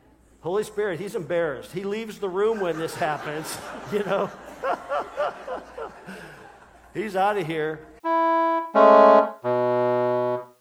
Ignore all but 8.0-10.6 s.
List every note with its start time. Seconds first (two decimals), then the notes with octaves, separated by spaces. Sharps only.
8.04 E4
8.75 G#3 A3 C#4
9.44 B2